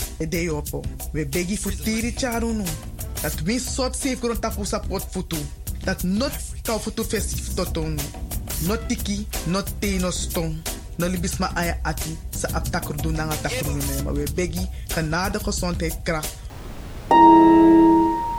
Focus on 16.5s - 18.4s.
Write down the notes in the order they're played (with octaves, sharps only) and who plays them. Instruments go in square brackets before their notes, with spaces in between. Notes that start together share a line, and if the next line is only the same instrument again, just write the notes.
[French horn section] F2 G#3 E4 [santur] A#5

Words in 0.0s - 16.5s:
e de yopo. We begi fu tiri charunu, dat win sot safe grond tapu sapot futu, dat not kau futu festif totonu. No tiki, no te, no stong. No libis ma aya ati, sa aptakur doen na takur me. Maar we begi, genade, gezondheid, kracht.